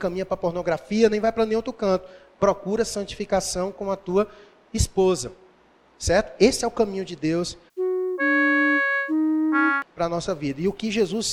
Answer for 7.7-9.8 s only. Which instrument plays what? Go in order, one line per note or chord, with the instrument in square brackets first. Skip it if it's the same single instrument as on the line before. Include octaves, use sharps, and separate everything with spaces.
[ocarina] F#4
[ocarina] D4 [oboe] C#5
[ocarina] D#4
[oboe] C#4